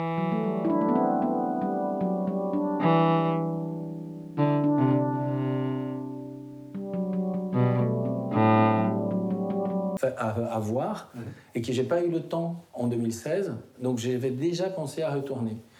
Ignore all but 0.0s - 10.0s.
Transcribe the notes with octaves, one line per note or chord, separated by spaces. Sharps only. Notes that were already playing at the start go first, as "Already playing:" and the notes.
Already playing: E3
F#3
A3
G3
E4
D4
A3
B3
C4
B3
G3
F#3
G3
D4
E3
D3 E4
D4
C3
D4
C3
G3
F#3
F#3
F#3
B2 G3
A3
C4
A2 D4
C4
F#3
G3
F#3
G3
G3
G3
F#3